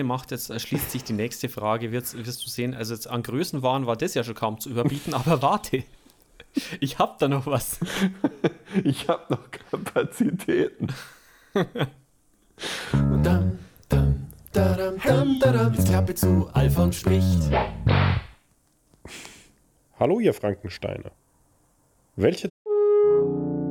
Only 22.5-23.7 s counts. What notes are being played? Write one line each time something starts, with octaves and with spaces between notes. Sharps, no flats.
G#4
F2 D3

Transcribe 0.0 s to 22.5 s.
macht jetzt, erschließt sich die nächste Frage, wirst, wirst du sehen, also jetzt an Größenwahn war das ja schon kaum zu überbieten, aber warte, ich hab da noch was. Ich habe noch Kapazitäten. Dam, dadam, dam, dadam. Jetzt Klappe zu, Alfons spricht. Hallo, ihr Frankensteiner. Welche